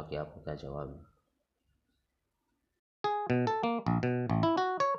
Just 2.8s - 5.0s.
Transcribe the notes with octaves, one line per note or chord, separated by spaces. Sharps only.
G#4
B2
A4
A#3
A#1
B2
A1
E4
F#4
C#5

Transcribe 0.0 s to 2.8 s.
कि आपका क्या जवाब है।